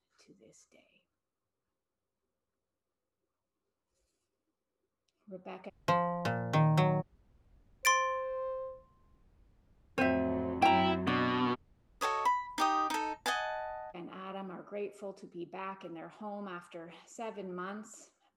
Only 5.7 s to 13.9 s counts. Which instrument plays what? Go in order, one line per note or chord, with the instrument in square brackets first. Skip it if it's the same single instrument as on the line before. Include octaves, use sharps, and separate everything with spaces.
[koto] F3
A#2
D#3
F#3
[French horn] C5 [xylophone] C6 A6 D7
[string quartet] F2 A2 F#3 [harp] C4 D#7 [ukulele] C5 E5
[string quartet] F#2 F#3 [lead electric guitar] E4 [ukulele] G5 A#5
[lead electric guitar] B2 [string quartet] B3 [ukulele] D4
[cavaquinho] F#4 A4 C#5 D#5
B5
D#4 G4 D#6
D#4 A4
D#5 F#5 G#5 A5